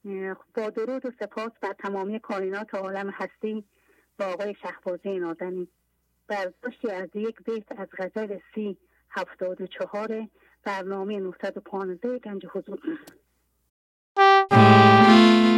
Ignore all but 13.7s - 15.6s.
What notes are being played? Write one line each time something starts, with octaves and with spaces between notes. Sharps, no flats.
G4
A2 G#3 G4
A3 B3 F4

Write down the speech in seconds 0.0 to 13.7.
با درود و سپاس بر تمامی کائنات عالم هستی با آقای شهبازی نازنین برداشتی از یک بیت از غزل سی هفتاد و چهار برنامه 915 گنج حضور.